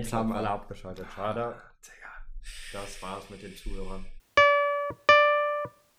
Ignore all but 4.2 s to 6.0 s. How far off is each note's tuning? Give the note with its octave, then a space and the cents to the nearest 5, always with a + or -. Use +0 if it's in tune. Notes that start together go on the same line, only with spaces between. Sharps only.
D5 -35
D5 +5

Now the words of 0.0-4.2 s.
Jetzt haben alle abgeschaltet. Schade. Das war's mit den Zuhörern.